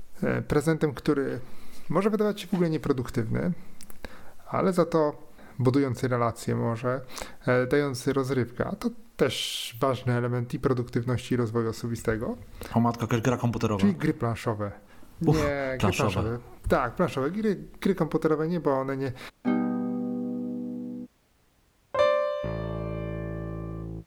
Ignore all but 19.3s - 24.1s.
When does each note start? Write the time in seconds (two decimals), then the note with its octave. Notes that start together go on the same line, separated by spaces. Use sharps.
19.45 B2 G3 D#4
21.94 C5 D5
22.44 A1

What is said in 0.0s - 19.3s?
e, prezentem, który może wydawać się w ogóle nieproduktywny, ale za to budujący relacje może, e, dający rozrywkę, a to też ważny element i produktywności i rozwoju osobistego. O matko, jakaś gra komputerowa. Czyli gry planszowe. Uch, nie, gry planszowe. planszowe. Tak, planszowe. Gry, gry komputerowe nie, bo one nie,